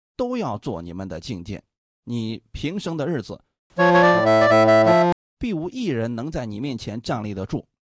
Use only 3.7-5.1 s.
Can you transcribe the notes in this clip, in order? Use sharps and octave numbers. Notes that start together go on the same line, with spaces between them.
F3 C#5
C#5
D5
A2
E5
D5
A2 E5
E5
F3 E5